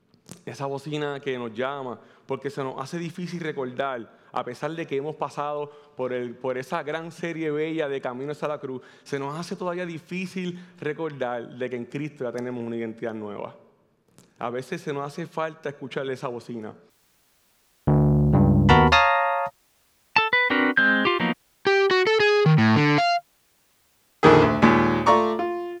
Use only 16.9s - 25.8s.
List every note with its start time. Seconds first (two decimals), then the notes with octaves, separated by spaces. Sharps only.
17.87 D2
18.33 C#2 G2
18.69 D#2 B3 F#4 A#4 A5 B5
18.92 C#5 F5 A5 A#5 D#6 A#6
20.16 A4 A5
20.33 B4
20.50 C4 D4 F#4 A#4 B4
20.77 G#3 C4 G6
21.05 F4 G4
21.20 F3 F#3 A#3 B3 D#4
21.67 G4
21.91 F#4
22.07 A4
22.20 G#4
22.46 D#3
22.58 A2
22.76 D3
22.98 F5
24.23 A#1 F2 D3 D#3 A#3 G#4
24.42 D2
24.62 D#2 A#2 G#3
25.06 A3 F4 D5 A#5 C#6 D6
25.39 F4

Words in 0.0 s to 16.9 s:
esa bocina que nos llama, porque se nos hace difícil recordar, a pesar de que hemos pasado por, esa gran serie bella de Caminos a la Cruz, se nos hace todavía difícil recordar de que en Cristo ya tenemos una identidad nueva. A veces se nos hace falta escucharle esa bocina.